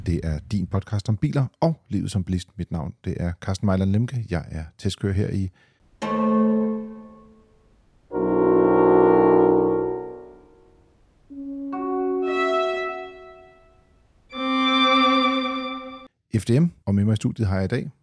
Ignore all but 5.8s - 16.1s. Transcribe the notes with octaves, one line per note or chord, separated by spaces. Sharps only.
D#2 A3 C5
B1 D4 E4 F#4 A#4 C5
C#4
F#4
E5
C4 D6